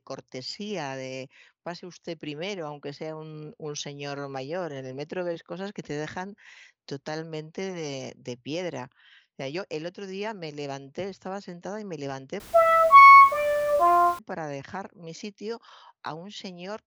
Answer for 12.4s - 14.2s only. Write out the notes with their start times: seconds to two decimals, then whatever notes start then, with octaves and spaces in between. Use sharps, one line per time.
12.54 E5
12.90 C#6
13.32 D5
13.79 F4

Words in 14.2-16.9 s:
para dejar mi sitio a un señor